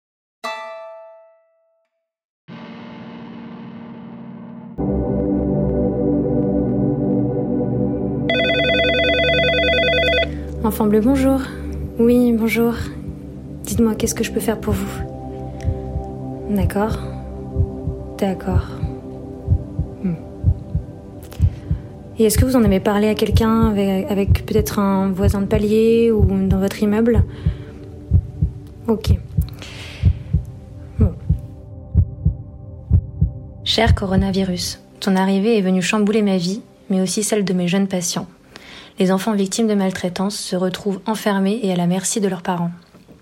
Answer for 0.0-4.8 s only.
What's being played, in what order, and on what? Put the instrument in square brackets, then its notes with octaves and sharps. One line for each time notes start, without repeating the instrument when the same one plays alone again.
[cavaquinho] E5 A5 D6
[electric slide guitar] F3 G3 A3 A#3 D4